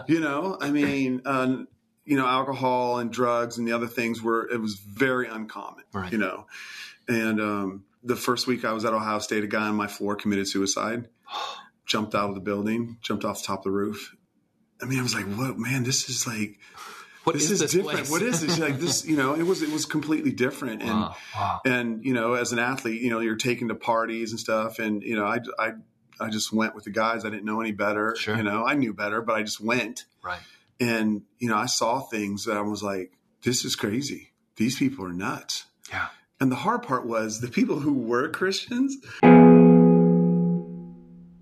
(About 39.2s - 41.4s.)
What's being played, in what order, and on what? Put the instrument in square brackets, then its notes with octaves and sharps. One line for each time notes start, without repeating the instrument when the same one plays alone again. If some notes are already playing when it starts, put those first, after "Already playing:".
[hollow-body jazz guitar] F3 B3 G#4